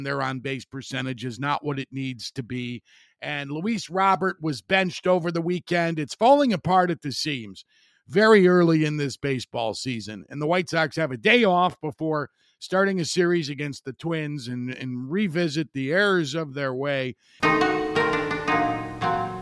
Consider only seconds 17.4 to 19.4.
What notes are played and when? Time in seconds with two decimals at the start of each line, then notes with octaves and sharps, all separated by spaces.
17.43 D#3 A3 C4 D#4
17.61 F#4
17.95 D#3 A3 C4 A#4
18.13 D4
18.31 D4
18.48 A#2 F#3 C4 D#4
19.01 A#2 F#3 C4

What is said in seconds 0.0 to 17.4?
Their on base percentage is not what it needs to be. And Luis Robert was benched over the weekend. It's falling apart at the seams very early in this baseball season. And the White Sox have a day off before starting a series against the Twins and, and revisit the errors of their way.